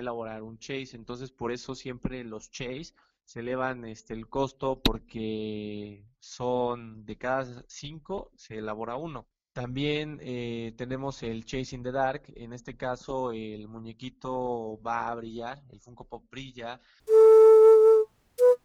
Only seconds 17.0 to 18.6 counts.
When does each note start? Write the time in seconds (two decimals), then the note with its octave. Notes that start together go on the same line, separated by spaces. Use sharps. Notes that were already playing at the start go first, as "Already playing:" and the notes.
17.09 A4
18.40 B4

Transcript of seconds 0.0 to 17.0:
elaborar un Chase. Entonces, por eso siempre los Chase se elevan este, el costo porque son de cada cinco se elabora uno. También eh, tenemos el Chase in the Dark, en este caso el muñequito va a brillar, el Funko Pop brilla.